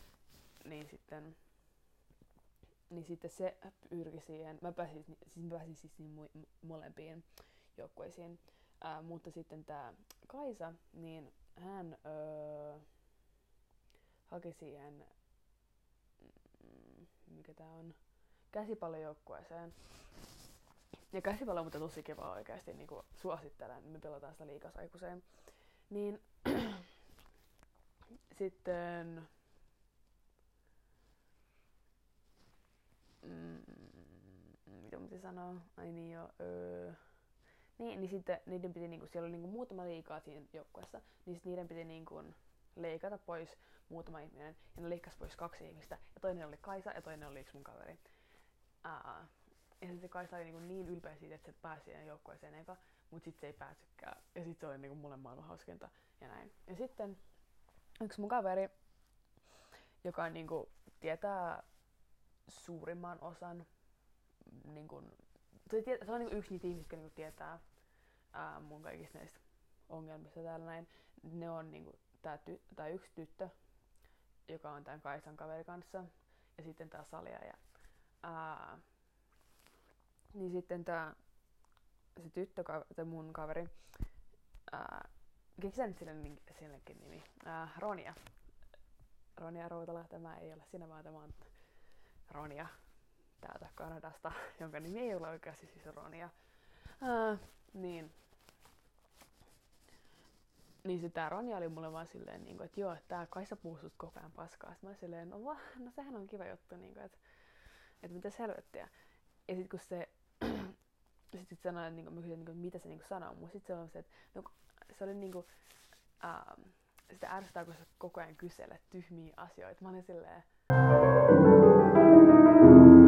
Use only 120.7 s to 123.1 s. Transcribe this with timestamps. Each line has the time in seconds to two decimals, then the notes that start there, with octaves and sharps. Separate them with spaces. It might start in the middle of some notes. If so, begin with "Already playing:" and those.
Already playing: C2 C3 C5
120.90 D5
121.03 C#5
121.16 C5
121.28 F#2 D#3 G3 B4
121.44 A4
121.62 G#4
121.79 G4
121.95 E4
122.12 D#4
122.28 D#4
122.46 E4
122.61 F2 C3 E3 G#3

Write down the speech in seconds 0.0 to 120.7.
niin sitten niin sitten se pyrki siihen, mä pääsin, siis mä pääsin siis niin molempiin joukkueisiin, ää, mutta sitten tämä Kaisa, niin hän öö, haki siihen, mm, mikä tää on, käsipallojoukkueeseen. Ja käsipallo on mutta tosi kiva oikeasti, niin kuin suosittelen, me pelataan sitä liikasaikuiseen. Niin sitten mm, mitä mä sanoa? Ai niin jo. Öö. Niin, niin sitten niiden piti, niinku, siellä oli niinku muutama liikaa siinä joukkueessa, niin sitten niiden piti niinku, leikata pois muutama ihminen, ja ne leikkasi pois kaksi ihmistä, ja toinen oli Kaisa, ja toinen oli yksi mun kaveri. Ää, ja sitten se Kaisa oli niin, niin ylpeä siitä, että se pääsi siihen joukkueeseen eka, mutta sitten se ei päässytkään. Ja sitten se oli niin mulle maailman hauskinta ja näin. Ja sitten yksi mun kaveri, joka niin kuin, tietää suurimman osan, niin kuin, se, se on niin kuin yksi niitä ihmisiä, jotka niin kuin, tietää ää, mun kaikista näistä ongelmista täällä näin. Ne on niin kuin, tää, ty, tää yksi tyttö, joka on tämän Kaisan kaveri kanssa, ja sitten tää Salia ja ää, niin sitten tää, se tyttö, tai mun kaveri, ää, nyt sille, sillekin nimi, ää, Ronia. Ronia Routala, tämä ei ole sinä, vaan tämä on Ronia täältä Kanadasta, jonka nimi ei ole oikeasti siis Ronia. Ää, niin, niin se tää Ronja oli mulle vaan silleen, niin kuin, että joo, että tää Kaisa puhuu koko ajan paskaa. Sitten mä olin silleen, no, va, no sehän on kiva juttu, niin kuin, että että mitä helvettiä. Ja sitten kun se sitten sanoi, että, niin kysyin, niin mitä se niin sanoo, mutta sitten se oli se, että no, se oli niin kuin, ähm, sitä ärsyttää, kun sä koko ajan kyselet tyhmiä asioita. Mä olin silleen,